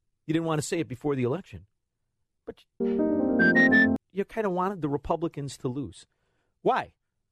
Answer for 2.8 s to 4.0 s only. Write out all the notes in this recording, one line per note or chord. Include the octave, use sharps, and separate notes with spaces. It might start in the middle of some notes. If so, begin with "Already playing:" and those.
Already playing: G3 A#3
D#4
D4
C4
A#3
F3 A3 G6
A3 C4 A#6
A3 C4 A6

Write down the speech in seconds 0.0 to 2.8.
you didn't want to say it before the election, but